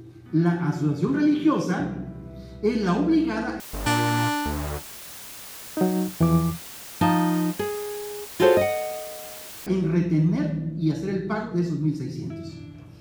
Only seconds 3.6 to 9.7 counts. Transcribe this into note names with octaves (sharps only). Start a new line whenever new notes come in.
G1
A#2 D4
D2
F#3 D#4
E2 E3 F3 D6
F3 D#4 A5
G#4
F4 F#4 G#4 A4 C5 C#5
D#5 F#5